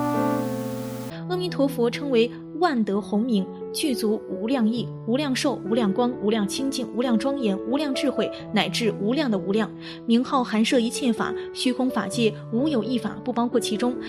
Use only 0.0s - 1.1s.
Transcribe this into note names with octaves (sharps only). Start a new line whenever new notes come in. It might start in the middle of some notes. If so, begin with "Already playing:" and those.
Already playing: B2 D4
A3 C4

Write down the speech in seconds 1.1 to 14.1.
阿弥陀佛称为万德洪明。具足无量义、无量寿、无量光、无量清净、无量庄严、无量智慧，乃至无量的无量名号，含摄一切法，虚空法界无有一法不包括其中。